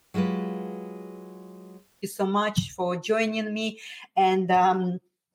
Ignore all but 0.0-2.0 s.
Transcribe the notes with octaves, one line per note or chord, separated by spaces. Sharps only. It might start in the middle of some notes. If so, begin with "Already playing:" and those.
F#3 G#3 F4 G4 B4